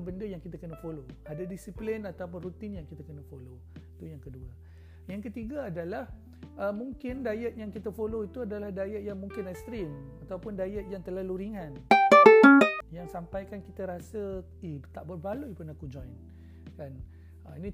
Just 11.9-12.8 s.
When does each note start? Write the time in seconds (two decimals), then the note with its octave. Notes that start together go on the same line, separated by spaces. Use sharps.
11.91 G5
12.12 D5
12.26 A4
12.43 C#4
12.61 D#5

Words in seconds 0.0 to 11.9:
benda yang kita kena follow. Ada disiplin atau rutin yang kita kena follow. Itu yang kedua yang ketiga adalah uh, mungkin diet yang kita follow itu adalah diet yang mungkin ekstrim ataupun diet yang terlalu ringan